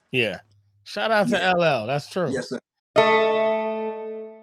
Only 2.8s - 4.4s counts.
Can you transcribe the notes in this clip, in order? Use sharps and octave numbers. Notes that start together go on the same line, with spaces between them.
A3 D#5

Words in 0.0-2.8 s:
Yeah. Shout out to yeah. ll that's true. Yes sir